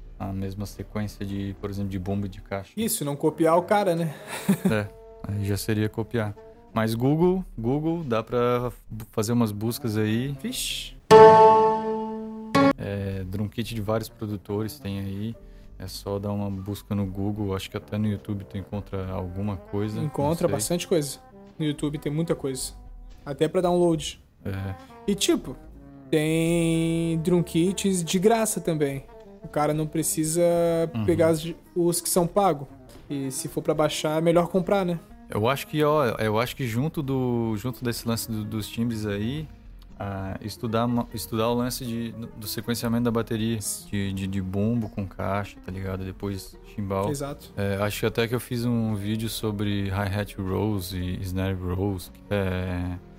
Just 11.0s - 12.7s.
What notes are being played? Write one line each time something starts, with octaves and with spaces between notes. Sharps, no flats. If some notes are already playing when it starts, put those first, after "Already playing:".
A3
C#4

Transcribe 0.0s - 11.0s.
a mesma sequência de, por exemplo, de bomba e de caixa. Isso, não copiar o cara, né? É, aí já seria copiar. Mas Google, Google, dá pra bu- fazer umas buscas aí. Vixe.